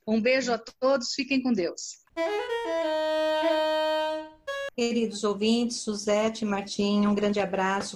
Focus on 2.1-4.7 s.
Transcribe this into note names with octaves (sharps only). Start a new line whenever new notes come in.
E4
G#4
B4
A#4
E4
D#4
E4
D#4
C#5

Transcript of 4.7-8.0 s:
Queridos ouvintes, Suzete, Martim, um grande abraço.